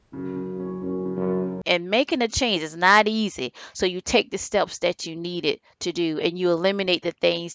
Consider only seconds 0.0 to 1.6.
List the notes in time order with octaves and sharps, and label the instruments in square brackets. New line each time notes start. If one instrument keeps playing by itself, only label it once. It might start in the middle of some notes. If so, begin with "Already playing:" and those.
[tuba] F#2 [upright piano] C#3
[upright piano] C#3
C#4
[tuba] F#2 [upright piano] C#4
[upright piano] C#3
[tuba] F#2
[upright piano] C#3